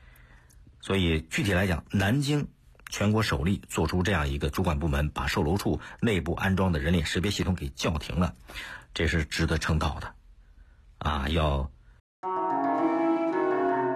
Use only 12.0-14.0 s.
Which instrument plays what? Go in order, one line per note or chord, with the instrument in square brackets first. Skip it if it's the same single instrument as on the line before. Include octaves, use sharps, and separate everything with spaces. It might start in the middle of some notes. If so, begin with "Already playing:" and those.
[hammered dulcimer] F#3
E3
C#3
D#3
[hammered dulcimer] E3 [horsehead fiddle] E4
[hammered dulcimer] D#3 [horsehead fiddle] F#4
[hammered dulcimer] C#3
C3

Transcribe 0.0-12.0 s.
所以具体来讲，南京全国首例做出这样一个主管部门把售楼处内部安装的人脸识别系统给叫停了，这是值得称道的，啊，要